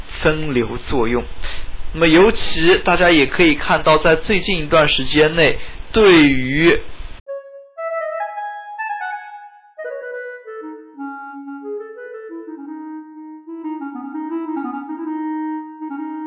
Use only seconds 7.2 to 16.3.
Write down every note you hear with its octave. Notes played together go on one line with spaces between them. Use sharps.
C#5
E5
E5
D#5
E5
G#5
G#5
A5
G#5
F#5
G#5
D#5
B4
C#5
B4
B4
A4
D#4
C#4
C#4
G#4
A4
B4
A4
E4
D#4
C#4
D#4
D#4
E4
D#4
C#4
B3
C#4
D#4
E4
D#4
C#4
B3
C#4
D#4
E4
D#4
D#4
C#4
D#4